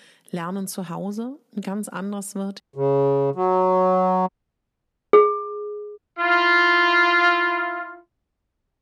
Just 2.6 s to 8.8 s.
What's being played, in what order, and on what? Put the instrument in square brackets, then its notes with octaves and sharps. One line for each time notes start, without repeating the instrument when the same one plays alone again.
[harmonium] C#3
F#3
[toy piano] G#4
[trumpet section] E4 F4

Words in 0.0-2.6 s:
Lernen zu Hause ein ganz anderes wird.